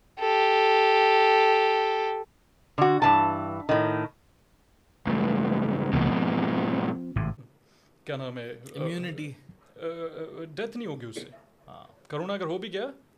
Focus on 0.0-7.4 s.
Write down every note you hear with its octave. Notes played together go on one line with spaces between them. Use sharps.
G4 A4
D3 F#4
G2 E3 A5
A2 D#3
C#2 G2 A3
C2 G#2 B2 E3 A#3
F3 C4
G#1 A2 C3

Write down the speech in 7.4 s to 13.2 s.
کیا نام ہے؟ امیونٹی ڈیتھ نہیں ہوگی اس سے۔ ہاں۔ کرونا اگر ہو بھی گیا